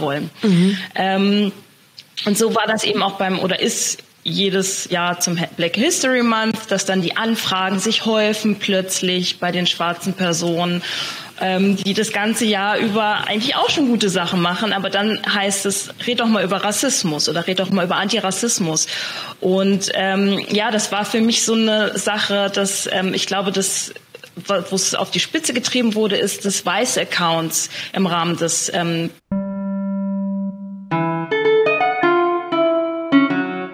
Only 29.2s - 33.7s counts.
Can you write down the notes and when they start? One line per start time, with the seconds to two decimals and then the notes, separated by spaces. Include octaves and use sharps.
29.32 G3
30.91 E3
31.31 A4
31.45 A4
31.66 D#5
31.80 F#5
32.03 F4
32.52 E4
33.12 C#4
33.30 F#3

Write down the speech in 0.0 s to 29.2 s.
wollen. Mhm. Ähm, und so war das eben auch beim, oder ist jedes Jahr zum Black History Month, dass dann die Anfragen sich häufen plötzlich bei den schwarzen Personen ähm, die das ganze Jahr über eigentlich auch schon gute Sachen machen, aber dann heißt es, red doch mal über Rassismus oder red doch mal über Antirassismus. Und ähm, ja, das war für mich so eine Sache, dass ähm, ich glaube, dass wo es auf die Spitze getrieben wurde, ist, dass weiße Accounts im Rahmen des ähm,